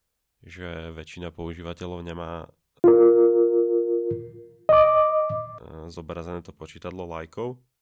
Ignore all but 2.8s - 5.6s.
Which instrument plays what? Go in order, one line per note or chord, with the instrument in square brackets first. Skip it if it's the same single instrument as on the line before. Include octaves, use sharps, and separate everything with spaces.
[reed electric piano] F4 A#4
D#5 D6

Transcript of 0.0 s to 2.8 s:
že väčšina používateľov nemá e,